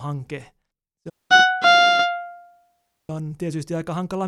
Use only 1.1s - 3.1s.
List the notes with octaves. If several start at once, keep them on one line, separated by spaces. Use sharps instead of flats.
F#5
F5